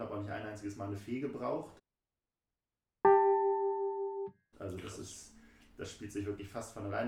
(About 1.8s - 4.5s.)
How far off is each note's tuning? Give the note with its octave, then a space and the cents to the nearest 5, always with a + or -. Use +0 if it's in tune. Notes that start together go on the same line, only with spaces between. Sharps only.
G4 +10 A5 +20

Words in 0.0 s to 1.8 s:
und habe auch nicht ein einziges Mal eine Fee gebraucht.